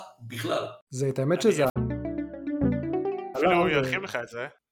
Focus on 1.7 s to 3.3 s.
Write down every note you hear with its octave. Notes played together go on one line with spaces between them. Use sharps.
C#2 B2 F#3 A3
D4
E4
D4
C#4
D4
E2 C#3 G3 B3 C#4
D4
E4
F#4
G4
F#4
G4